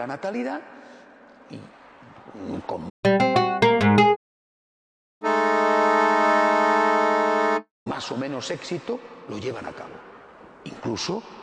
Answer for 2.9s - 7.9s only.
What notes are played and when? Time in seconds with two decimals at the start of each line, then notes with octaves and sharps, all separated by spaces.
3.05 G3
3.20 C4
3.36 F#4
3.62 A#3
3.81 G#2
3.98 G#4
5.24 G#3 A3 D#4 A4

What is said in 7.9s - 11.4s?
más o menos éxito, lo llevan a cabo. Incluso